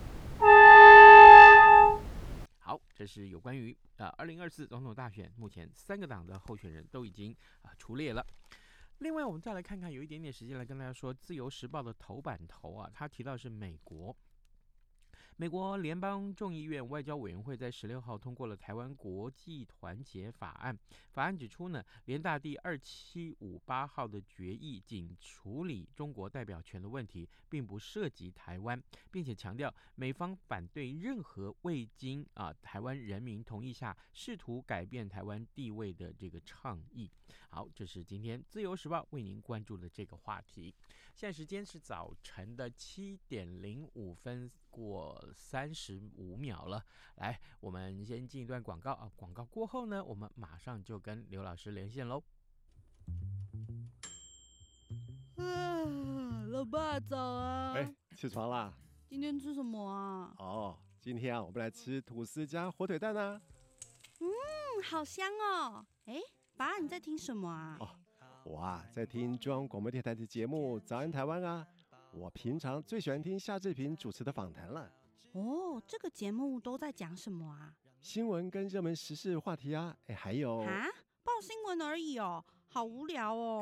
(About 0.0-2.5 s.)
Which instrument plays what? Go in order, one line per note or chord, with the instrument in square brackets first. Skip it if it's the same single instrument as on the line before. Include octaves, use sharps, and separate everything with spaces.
[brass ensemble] G#4 A5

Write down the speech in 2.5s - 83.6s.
好，这是有关于啊二零二四总统大选，目前三个党的候选人都已经啊出列了。另外，我们再来看看，有一点点时间来跟大家说，《自由时报》的头版头啊，他提到是美国。美国联邦众议院外交委员会在十六号通过了《台湾国际团结法案》。法案指出呢，联大第二七五八号的决议仅处理中国代表权的问题，并不涉及台湾，并且强调美方反对任何未经啊台湾人民同意下试图改变台湾地位的这个倡议。好，这是今天自由时报为您关注的这个话题。现在时间是早晨的七点零五分过三十五秒了。来，我们先进一段广告啊，广告过后呢，我们马上就跟刘老师连线喽。啊，老爸早啊！哎，起床啦！今天吃什么啊？哦，今天啊，我们来吃吐司加火腿蛋啊。嗯，好香哦！哎，爸，你在听什么啊？哦，我啊，在听中央广播电台的节目《早安台湾》啊。我平常最喜欢听夏志平主持的访谈了。哦，这个节目都在讲什么啊？新闻跟热门时事话题啊，哎，还有啊，报新闻而已哦，好无聊哦。